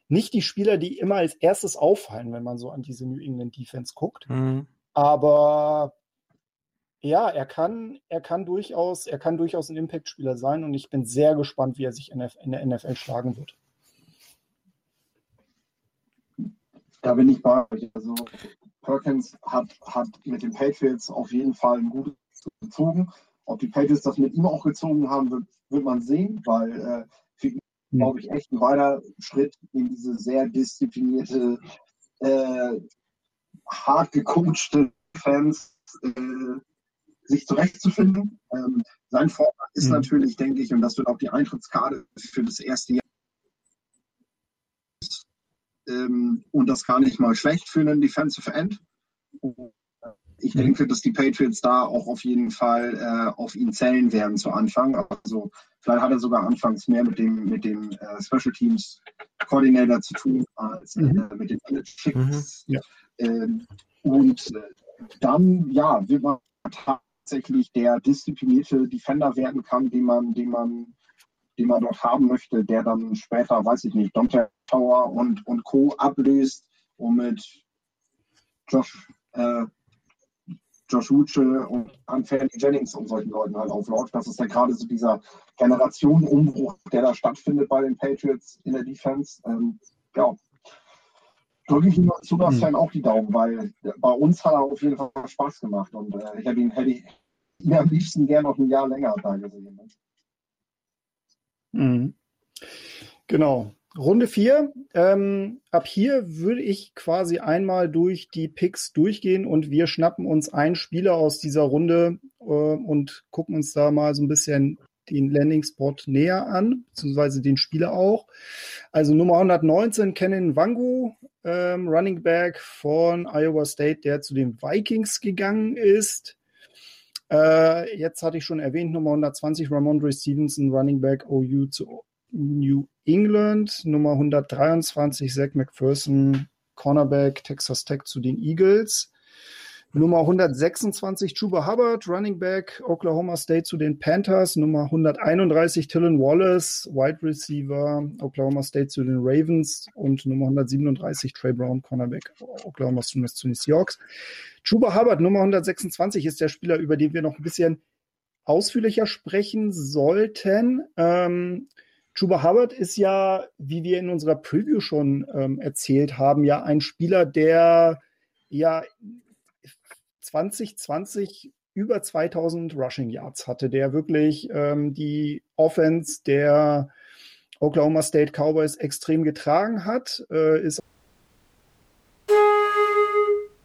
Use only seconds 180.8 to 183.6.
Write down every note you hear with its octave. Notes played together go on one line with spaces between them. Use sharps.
G#4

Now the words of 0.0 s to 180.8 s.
nicht die Spieler, die immer als erstes auffallen, wenn man so an diese New England Defense guckt. Mhm. Aber ja, er kann, er kann durchaus, er kann durchaus ein Impact-Spieler sein und ich bin sehr gespannt, wie er sich in der NFL schlagen wird. Da bin ich bei euch. Also Perkins hat, hat mit den Patriots auf jeden Fall ein gutes gezogen. Ob die Patriots das mit ihm auch gezogen haben, wird, wird man sehen, weil äh, für ihn, mhm. glaube ich, echt ein weiter Schritt in diese sehr disziplinierte, äh, hart gecoachte Fans äh, sich zurechtzufinden. Ähm, sein Vorteil ist mhm. natürlich, denke ich, und das wird auch die Eintrittskarte für das erste Jahr. Ähm, und das gar nicht mal schlecht für einen Defensive End. Ich mhm. denke, dass die Patriots da auch auf jeden Fall äh, auf ihn zählen werden zu Anfang. Also vielleicht hat er sogar anfangs mehr mit dem mit dem äh, Special Teams Coordinator zu tun als äh, mhm. mit den Analytics. Mhm. Ja. Ähm, und äh, dann ja wird man tatsächlich der disziplinierte Defender werden kann, den man, den man, den man dort haben möchte, der dann später, weiß ich nicht, Dante Tower und, und Co. ablöst und mit Josh, äh, Josh Uche und Anthony Jennings und solchen Leuten halt aufläuft. Das ist ja gerade so dieser Generationenumbruch, der da stattfindet bei den Patriots in der Defense. Ähm, ja, drücke ich ihm als Super-Fan mhm. auch die Daumen, weil bei uns hat er auf jeden Fall Spaß gemacht und äh, ich hätte ihn, hätte ihn am liebsten gerne noch ein Jahr länger da gesehen. Mhm. Genau. Runde 4. Ähm, ab hier würde ich quasi einmal durch die Picks durchgehen und wir schnappen uns einen Spieler aus dieser Runde äh, und gucken uns da mal so ein bisschen den Landing-Spot näher an, beziehungsweise den Spieler auch. Also Nummer 119, Kennen Wangu, ähm, Running Back von Iowa State, der zu den Vikings gegangen ist. Äh, jetzt hatte ich schon erwähnt, Nummer 120, Ramondre Stevenson, Running Back OU zu New England. Nummer 123, Zach McPherson, Cornerback Texas Tech zu den Eagles. Nummer 126 Chuba Hubbard, Running Back, Oklahoma State zu den Panthers. Nummer 131 Tylen Wallace, Wide Receiver, Oklahoma State zu den Ravens. Und Nummer 137 Trey Brown, Cornerback, Oklahoma State zu den Seahawks. Chuba Hubbard, Nummer 126, ist der Spieler, über den wir noch ein bisschen ausführlicher sprechen sollten. Ähm, Chuba Hubbard ist ja, wie wir in unserer Preview schon ähm, erzählt haben, ja ein Spieler, der ja 2020 über 2000 Rushing Yards hatte, der wirklich ähm, die Offense der Oklahoma State Cowboys extrem getragen hat, äh, ist